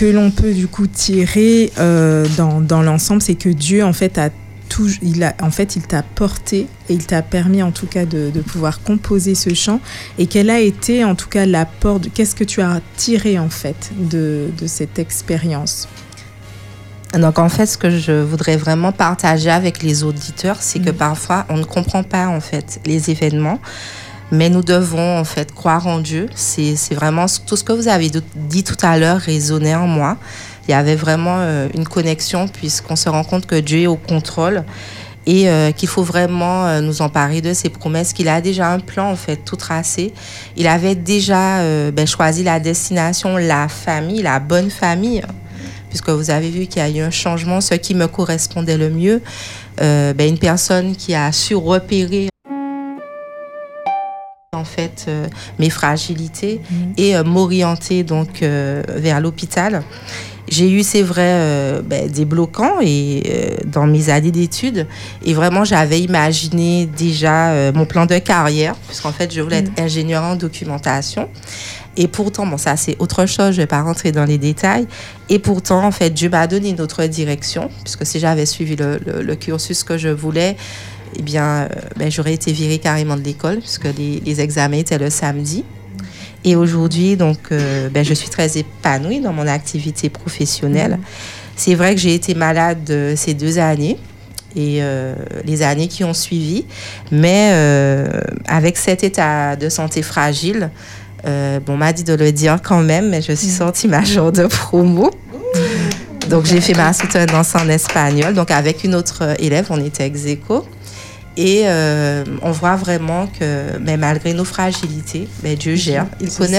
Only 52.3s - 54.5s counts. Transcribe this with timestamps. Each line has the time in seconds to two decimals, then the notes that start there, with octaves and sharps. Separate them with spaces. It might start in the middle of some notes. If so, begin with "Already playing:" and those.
52.46 C#4
53.02 D5
53.86 G5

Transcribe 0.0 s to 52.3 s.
l'on peut du coup tirer euh, dans, dans l'ensemble, c'est que Dieu en fait a tout, il a, en fait, il t'a porté et il t'a permis en tout cas de, de pouvoir composer ce chant. Et quel a été en tout cas l'apport, de- qu'est-ce que tu as tiré en fait de, de cette expérience? Donc en fait, ce que je voudrais vraiment partager avec les auditeurs, c'est que parfois on ne comprend pas en fait les événements, mais nous devons en fait croire en Dieu. C'est vraiment tout ce que vous avez dit tout à l'heure résonnait en moi. Il y avait vraiment euh, une connexion puisqu'on se rend compte que Dieu est au contrôle et euh, qu'il faut vraiment euh, nous emparer de ses promesses, qu'il a déjà un plan en fait tout tracé. Il avait déjà euh, ben, choisi la destination, la famille, la bonne famille puisque vous avez vu qu'il y a eu un changement, ce qui me correspondait le mieux. Ben, une personne qui a su repérer